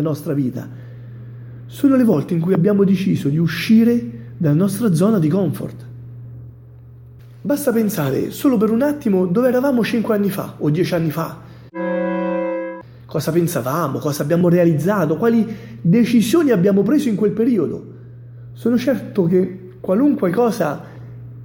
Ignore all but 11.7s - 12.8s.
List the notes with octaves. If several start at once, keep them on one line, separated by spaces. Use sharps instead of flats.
F#3 E4 C5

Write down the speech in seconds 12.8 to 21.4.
cosa pensavamo, cosa abbiamo realizzato, quali decisioni abbiamo preso in quel periodo. Sono certo che qualunque cosa